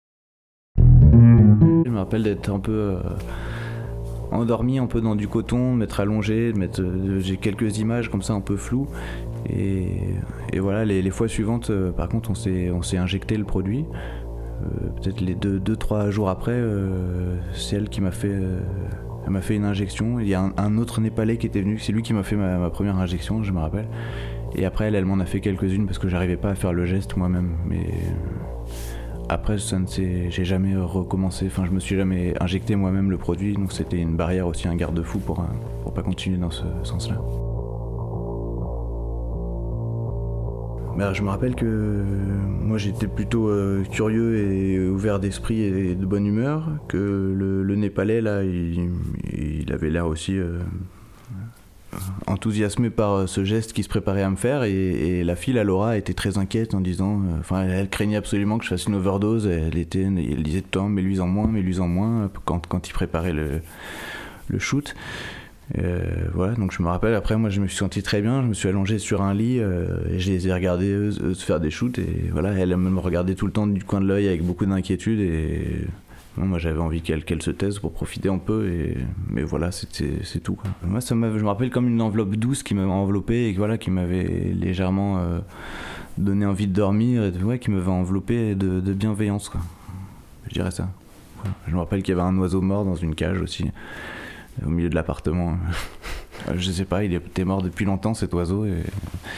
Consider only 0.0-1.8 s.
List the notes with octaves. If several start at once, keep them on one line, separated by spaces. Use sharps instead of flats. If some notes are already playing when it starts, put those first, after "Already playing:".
E1
D2
A#2
G#2
E3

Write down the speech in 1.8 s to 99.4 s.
Je me rappelle d'être un peu euh, endormi, un peu dans du coton, m'être allongé, mettre, euh, j'ai quelques images comme ça un peu floues. Et, voilà, les, fois suivantes, par contre, on s'est, on s'est injecté le produit. peut-être les deux, deux, trois jours après, c'est elle qui m'a fait elle m'a fait une injection. Il y a un, autre Népalais qui était venu, c'est lui qui m'a fait ma, première injection, je me rappelle. Et après, elle, elle m'en a fait quelques-unes parce que j'arrivais pas à faire le geste moi-même. Mais après, ça ne j'ai jamais recommencé. Enfin, je me suis jamais injecté moi-même le produit, donc c'était une barrière aussi, un garde-fou pour, pour pas continuer dans ce sens-là. Je me rappelle que moi j'étais plutôt euh, curieux et ouvert d'esprit et de bonne humeur, que le, Népalais là, il, avait l'air aussi euh, enthousiasmé par euh, ce geste qu'il se préparait à me faire et, la fille, la Laura, était très inquiète en disant, enfin elle, craignait absolument que je fasse une overdose, elle, était, elle disait tout le temps mais lui en moins, mais lui en moins, quand, quand il préparait le shoot. Euh, voilà, donc je me rappelle, après, moi je me suis senti très bien, je me suis allongé sur un lit euh, et je les ai regardés se faire des shoots. Et voilà, elle me regardait tout le temps du coin de l'œil avec beaucoup d'inquiétude. Et moi j'avais envie qu'elle se taise pour profiter un peu. Et, mais voilà, c'est tout. Moi, ça je me rappelle comme une enveloppe douce qui m'avait enveloppé et voilà, qui m'avait légèrement euh, donné envie de dormir et ouais, qui m'avait enveloppé de, de, bienveillance. Quoi. Je dirais ça. Je me rappelle qu'il y avait un oiseau mort dans une cage aussi au milieu de l'appartement. je sais pas, il était mort depuis longtemps cet oiseau et,